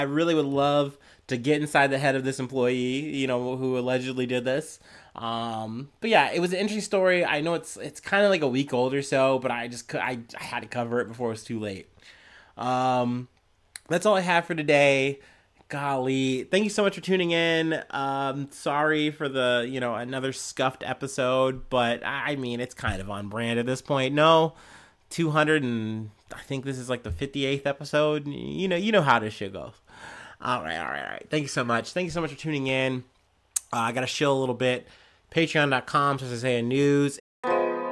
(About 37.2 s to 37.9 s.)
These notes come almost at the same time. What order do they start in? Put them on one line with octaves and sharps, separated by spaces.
B3 F3 G#3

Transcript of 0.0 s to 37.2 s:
really would love to get inside the head of this employee, you know, who allegedly did this. Um, but yeah, it was an interesting story. I know it's it's kind of like a week old or so, but I just I, I had to cover it before it was too late. Um, that's all I have for today golly. Thank you so much for tuning in. Um sorry for the you know another scuffed episode but i mean it's kind of on brand at this point. No 200 and i think this is like the 58th episode. You know you know how this shit goes. All right all right all right. Thank you so much. Thank you so much for tuning in. Uh, i gotta chill a little bit. Patreon.com slash news